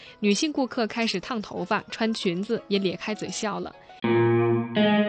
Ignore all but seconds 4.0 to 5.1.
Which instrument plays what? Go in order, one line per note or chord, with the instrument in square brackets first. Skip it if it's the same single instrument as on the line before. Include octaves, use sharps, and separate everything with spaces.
[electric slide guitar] A#2
G#3